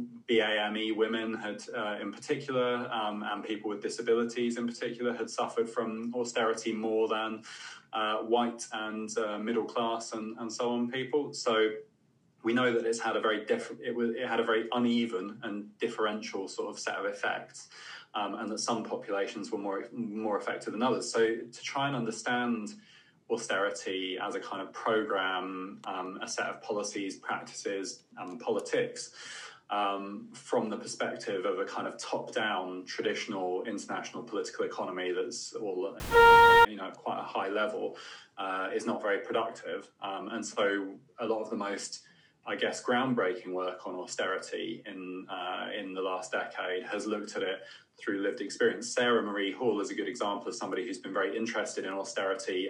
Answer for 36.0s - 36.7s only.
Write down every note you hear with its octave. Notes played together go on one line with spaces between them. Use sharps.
A#4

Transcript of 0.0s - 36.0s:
BAME women had, uh, in particular, um, and people with disabilities in particular, had suffered from austerity more than uh, white and uh, middle class and, and so on people. So we know that it's had a very different, it, it had a very uneven and differential sort of set of effects. Um, and that some populations were more more affected than others. So to try and understand austerity as a kind of program, um, a set of policies, practices, and politics um, from the perspective of a kind of top-down traditional international political economy that's all